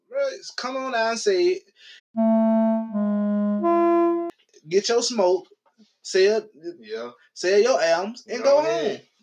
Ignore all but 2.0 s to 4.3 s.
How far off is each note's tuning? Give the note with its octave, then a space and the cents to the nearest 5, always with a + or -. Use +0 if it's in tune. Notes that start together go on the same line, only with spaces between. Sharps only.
A3 +20
G#3 -10
F4 -45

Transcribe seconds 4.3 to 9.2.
Get your smoke, sell yeah, sell your albums, and Go go home.